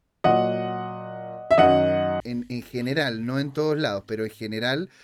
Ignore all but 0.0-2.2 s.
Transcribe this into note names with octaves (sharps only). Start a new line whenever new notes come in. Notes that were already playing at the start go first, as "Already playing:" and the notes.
A#2 F#3 D#5 F#5
E5
F#2 D#3 F#3 D#5 F#5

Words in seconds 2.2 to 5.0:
en general, no en todos lados, pero en general